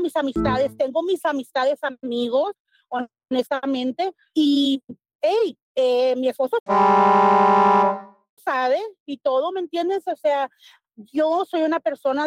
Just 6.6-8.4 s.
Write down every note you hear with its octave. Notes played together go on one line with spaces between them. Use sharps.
G3 G#3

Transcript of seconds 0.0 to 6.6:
mis amistades, tengo mis amistades amigos, honestamente, y, hey, eh, mi esposo